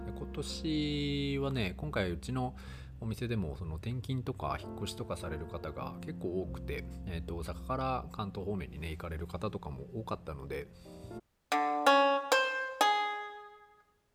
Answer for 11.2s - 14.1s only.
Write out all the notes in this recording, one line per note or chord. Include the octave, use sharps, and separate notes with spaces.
D3
C#4
C5
G#4